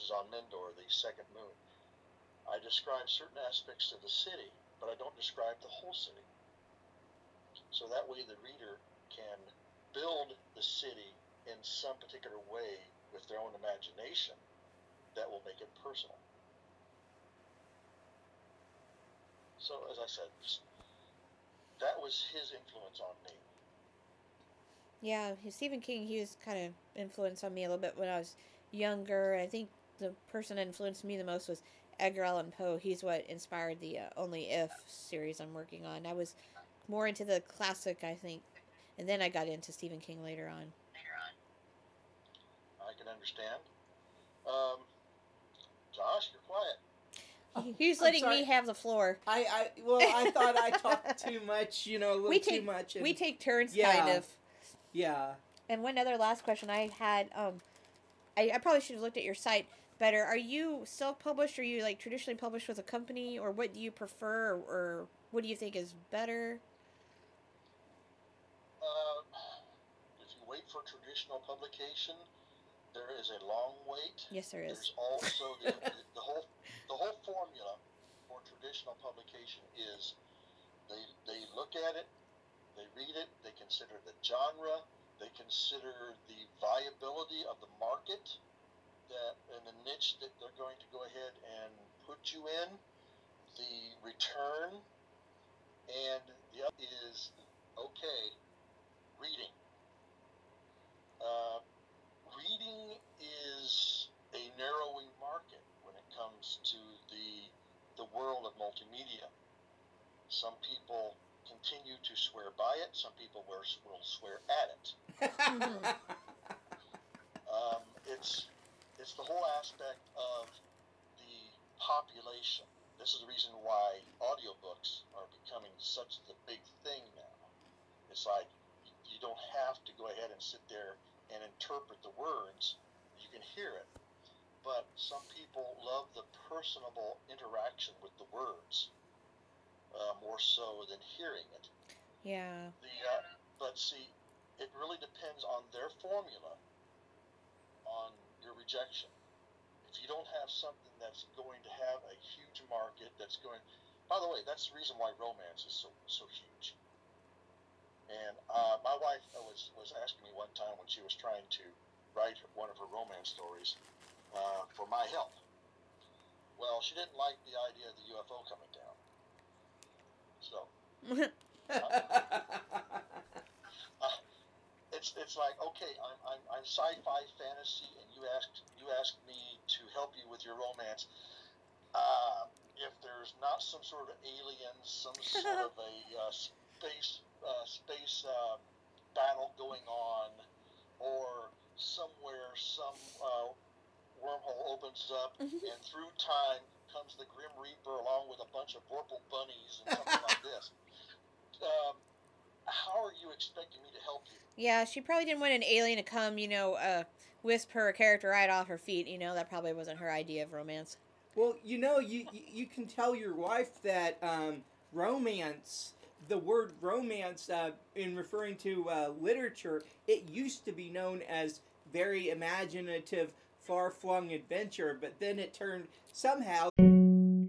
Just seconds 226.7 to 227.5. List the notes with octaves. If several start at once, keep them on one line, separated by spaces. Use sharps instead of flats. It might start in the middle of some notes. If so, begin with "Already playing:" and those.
F#3